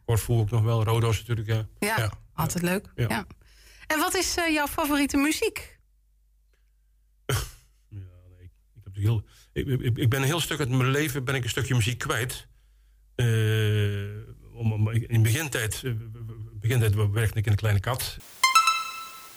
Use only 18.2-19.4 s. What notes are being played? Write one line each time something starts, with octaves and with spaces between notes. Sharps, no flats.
C6
E6
E6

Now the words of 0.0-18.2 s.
Corfu ook nog wel, Rodos natuurlijk. Ja, ja, ja. altijd leuk. Ja. ja. En wat is jouw favoriete muziek? ja, nee, ik, heb heel, ik, ik, ik ben een heel stuk uit mijn leven ben ik een stukje muziek kwijt. Uh, om, om, in begintijd, uh, begintijd werkte ik in een kleine kat.